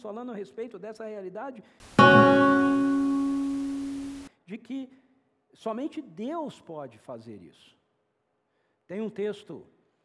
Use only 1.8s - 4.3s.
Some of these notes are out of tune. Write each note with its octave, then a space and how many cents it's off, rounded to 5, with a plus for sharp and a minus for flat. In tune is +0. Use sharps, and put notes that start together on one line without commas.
C#4 +0 F#4 +0